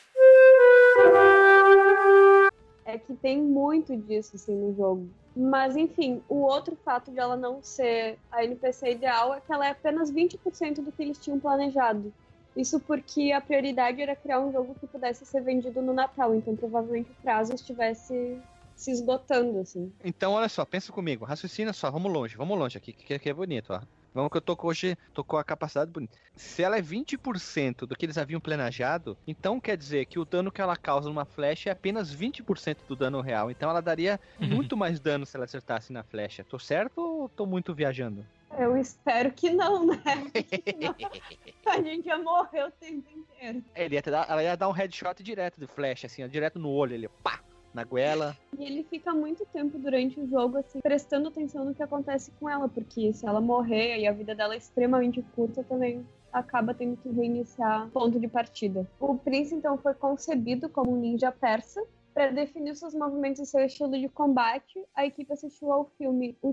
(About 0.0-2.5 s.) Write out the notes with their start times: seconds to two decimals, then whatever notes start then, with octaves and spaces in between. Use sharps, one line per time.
0.16 C5
0.57 B4
0.97 G4
1.04 F4
1.11 G4
1.77 G4
1.86 G#4
1.95 G4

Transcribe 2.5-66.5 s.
É que tem muito disso assim no jogo. Mas, enfim, o outro fato de ela não ser a NPC ideal é que ela é apenas 20% do que eles tinham planejado. Isso porque a prioridade era criar um jogo que pudesse ser vendido no Natal, então provavelmente o prazo estivesse se esgotando, assim. Então, olha só, pensa comigo, raciocina só, vamos longe, vamos longe aqui, que, que é bonito, ó. Vamos que eu tô com hoje, tô com a capacidade bonita. Se ela é 20% do que eles haviam planejado, então quer dizer que o dano que ela causa numa flecha é apenas 20% do dano real. Então ela daria uhum. muito mais dano se ela acertasse na flecha. Tô certo ou tô muito viajando? Eu espero que não, né? a gente ia morrer o tempo inteiro. É, ele ia dar, ela ia dar um headshot direto de flecha, assim, ó, direto no olho, ele, pá! Na goela. E ele fica muito tempo durante o jogo, assim, prestando atenção no que acontece com ela, porque se ela morrer e a vida dela é extremamente curta também acaba tendo que reiniciar ponto de partida. O Prince, então, foi concebido como um ninja persa. Para definir seus movimentos e seu estilo de combate, a equipe assistiu ao filme O